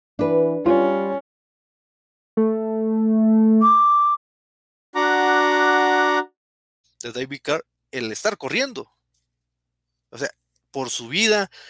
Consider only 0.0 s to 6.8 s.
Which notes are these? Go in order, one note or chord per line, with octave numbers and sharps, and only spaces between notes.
E3 D4 B4
G3 C#4 F4
A3
D6
D4 F#4 F#5 A#5 D6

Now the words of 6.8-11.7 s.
de David Carr, el estar corriendo. O sea, por su vida